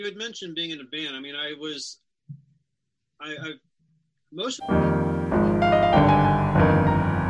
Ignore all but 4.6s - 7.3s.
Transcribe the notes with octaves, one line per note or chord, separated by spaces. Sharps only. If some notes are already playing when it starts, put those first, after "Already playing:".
Already playing: G5
F2 D#3 G3 A#3
G#1 G#2 F3
F5
D#5
F5
G#1 G2 D3 G5
G#5
G#5
G1 F2 D#3
A#5